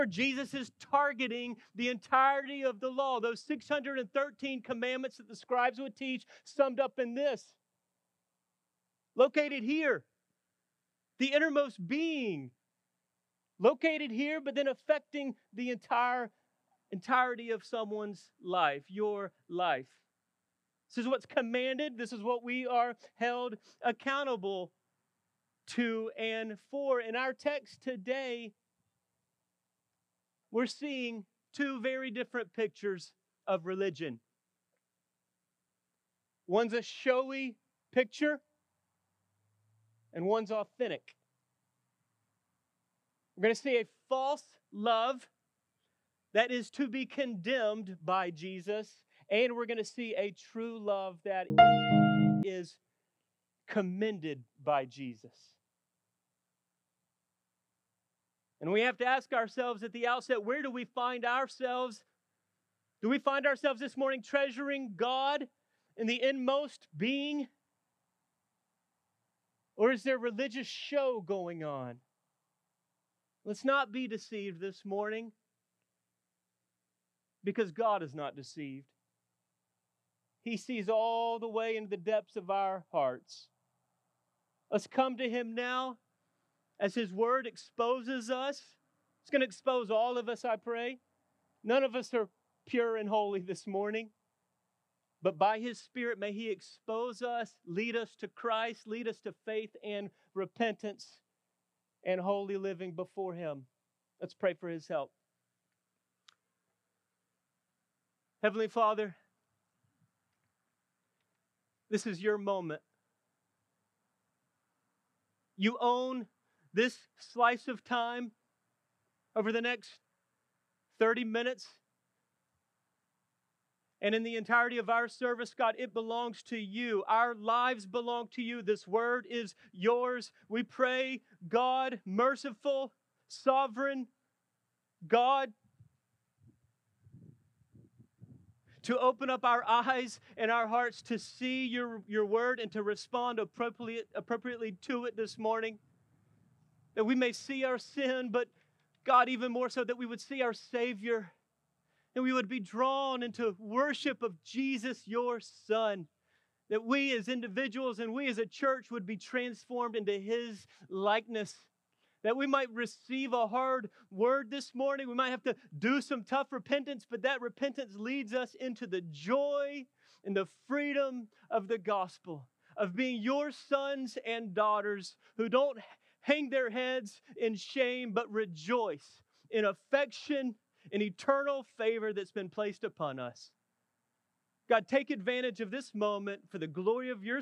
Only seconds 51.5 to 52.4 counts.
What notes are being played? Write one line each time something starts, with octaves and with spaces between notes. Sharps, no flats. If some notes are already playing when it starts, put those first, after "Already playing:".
Already playing: C#3 G#3 D#4 F#4 A#4
F5
C3 D#3 G#3 D#4